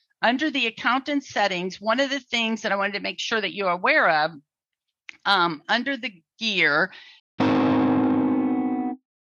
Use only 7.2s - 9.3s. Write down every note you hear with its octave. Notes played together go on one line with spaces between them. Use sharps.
B3 C4 D#4 F#4 A#4 C5